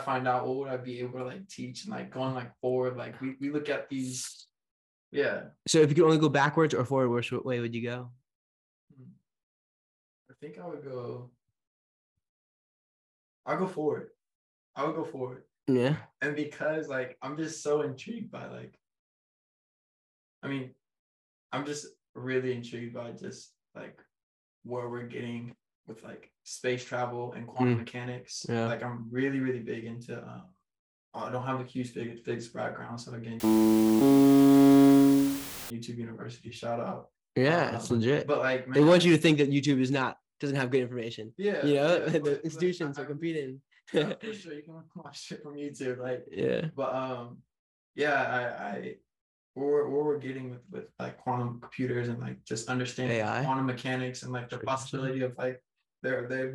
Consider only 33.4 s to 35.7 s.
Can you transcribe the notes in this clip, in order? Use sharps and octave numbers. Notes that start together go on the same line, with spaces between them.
A2
C#3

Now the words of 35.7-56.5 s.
YouTube University, shout out. Yeah, Um, it's legit. But like they want you to think that YouTube is not doesn't have good information. yeah, You know, yeah, the but institutions I- are competing. yeah, for sure. You can watch shit from YouTube. Like yeah. but um yeah i i where, where we're getting with with like quantum computers and like just understanding AI? quantum mechanics and like the possibility of like they're they've